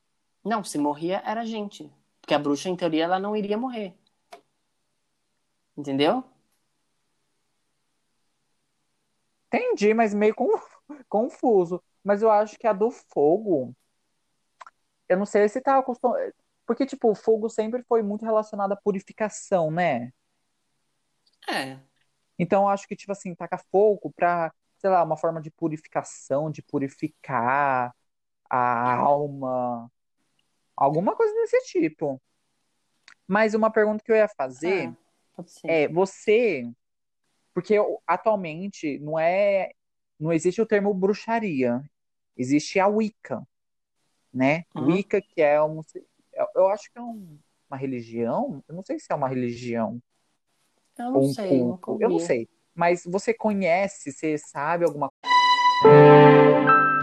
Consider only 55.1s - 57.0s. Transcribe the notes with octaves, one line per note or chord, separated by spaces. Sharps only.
B5
D3 G3 C4 A4
E6 G6